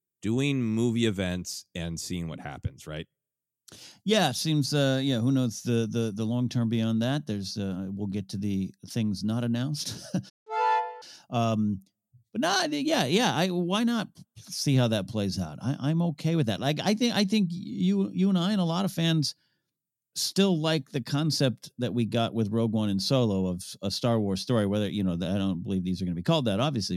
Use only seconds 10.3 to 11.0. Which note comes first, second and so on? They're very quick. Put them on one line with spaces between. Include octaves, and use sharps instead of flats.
A4 F5 A5 B4